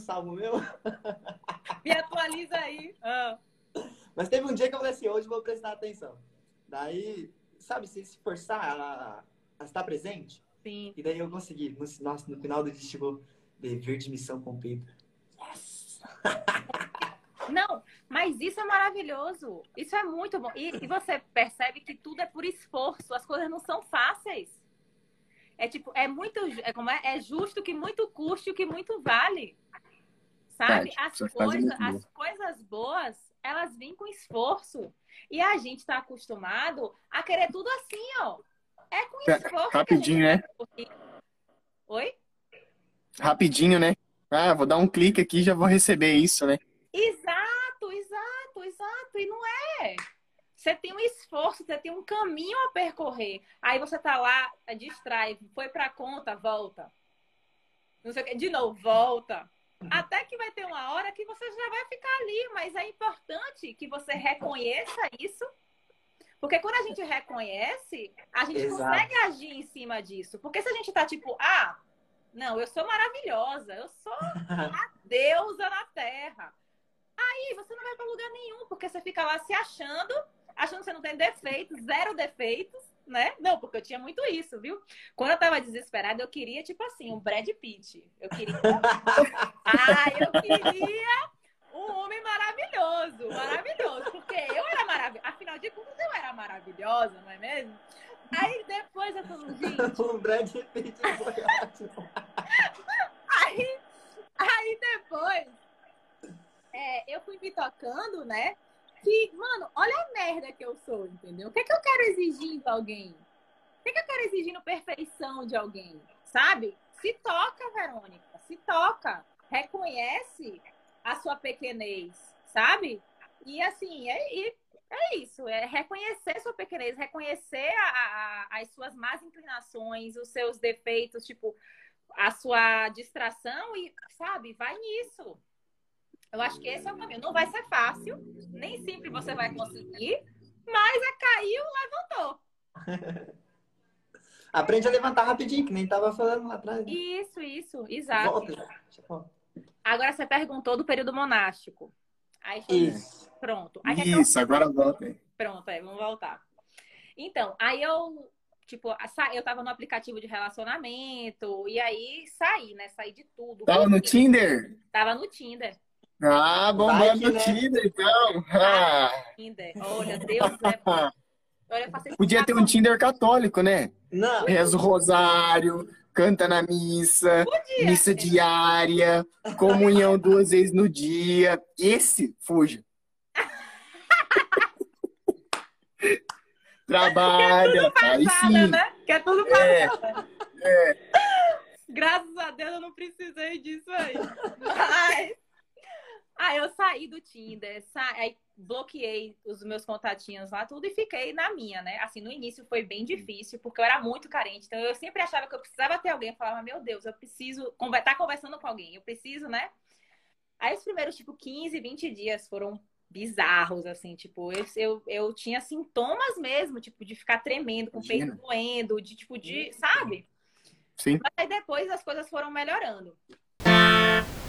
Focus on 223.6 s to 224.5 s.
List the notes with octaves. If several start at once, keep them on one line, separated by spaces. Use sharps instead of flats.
F3 A3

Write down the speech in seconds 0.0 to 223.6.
salmo meu? Me atualiza aí. Ah. Mas teve um dia que eu falei assim, hoje vou prestar atenção. Daí, sabe, se se forçar a, a estar presente. Sim. E daí eu consegui. No, nossa, no final do dia chegou dever de missão cumprida. Yes! Não, mas isso é maravilhoso. Isso é muito bom. E, e, você percebe que tudo é por esforço. As coisas não são fáceis. É tipo, é muito, é como é, é justo que muito custe o que muito vale. Sabe? as, coisas, as coisas boas, elas vêm com esforço. E a gente está acostumado a querer tudo assim, ó. É com esforço. Rapidinho, né? Oi? Rapidinho, né? Ah, vou dar um clique aqui e já vou receber isso, né? Exato, exato, exato. E não é. Você tem um esforço, você tem um caminho a percorrer. Aí você tá lá, distrai, foi pra conta, volta. Não sei o que, de novo, volta. Até que vai ter uma hora que você já vai ficar ali, mas é importante que você reconheça isso. Porque quando a gente reconhece, a gente Exato. consegue agir em cima disso. Porque se a gente tá tipo, ah, não, eu sou maravilhosa, eu sou a deusa na terra. Aí você não vai para lugar nenhum, porque você fica lá se achando, achando que você não tem defeitos, zero defeitos né? Não, porque eu tinha muito isso, viu? Quando eu tava desesperada, eu queria, tipo assim, um Brad Pitt. Eu queria. ah, eu queria um homem maravilhoso, maravilhoso, porque eu era maravilhosa. Afinal de contas, eu era maravilhosa, não é mesmo? Aí depois eu falei, gente. o Brad Pitt foi ótimo. aí, aí depois, é, eu fui me tocando, né? que, mano, olha a merda que eu sou, entendeu? O que é que eu quero exigir de alguém? O que é que eu quero exigir perfeição de alguém? Sabe? Se toca, Verônica, se toca. Reconhece a sua pequenez, sabe? E assim, é, é isso, é reconhecer sua pequenez, reconhecer a, a, as suas más inclinações, os seus defeitos, tipo, a sua distração e, sabe, vai nisso. Eu acho que esse é o caminho. Não vai ser fácil, nem sempre você vai conseguir, mas a caiu, levantou. Aprende a levantar rapidinho, que nem estava falando lá atrás. Né? Isso, isso, exato. Volta. Agora você perguntou do período monástico. Aí, isso. Pronto. Aí, isso, agora volta. Pronto, aí, vamos voltar. Então, aí eu, tipo, eu tava no aplicativo de relacionamento, e aí saí, né? Saí de tudo. Tava no Tinder? Tava no Tinder. Ah, bombando no né? Tinder, então. Ah. Tinder. Olha, Deus é Olha, Podia ter um Tinder católico, né? Não. Reza o rosário, canta na missa, Podia. missa diária, comunhão duas vezes no dia. Esse, fuja. Trabalha. Que é aí tudo passada, sim. né? Que é tudo É. passada. É. Graças a Deus eu não precisei disso aí. Mas... Aí eu saí do Tinder, sa... aí bloqueei os meus contatinhos lá, tudo, e fiquei na minha, né? Assim, no início foi bem difícil, porque eu era muito carente. Então eu sempre achava que eu precisava ter alguém. Eu falava, meu Deus, eu preciso estar tá conversando com alguém. Eu preciso, né? Aí os primeiros, tipo, 15, 20 dias foram bizarros, assim, tipo, eu, eu, eu tinha sintomas mesmo, tipo, de ficar tremendo, com o peito doendo, de tipo, de, sabe? Sim. Mas aí depois as coisas foram melhorando.